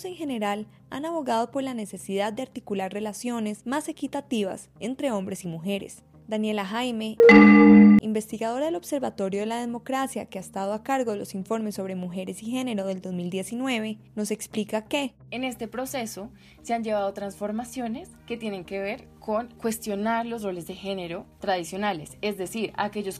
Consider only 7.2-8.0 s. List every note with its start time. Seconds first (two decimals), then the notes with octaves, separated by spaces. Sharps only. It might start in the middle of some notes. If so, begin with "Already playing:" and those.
Already playing: A#4
7.29 G#3 D4